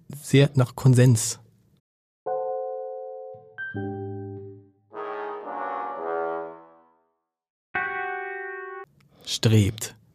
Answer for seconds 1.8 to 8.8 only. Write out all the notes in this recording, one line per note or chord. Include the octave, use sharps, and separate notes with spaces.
A4 C5 F#5
G6
G#2 D4 G4
A2 D#3 G#4
G2 A#2 F#3 C#4 D4
E2
F#4 G4 F#5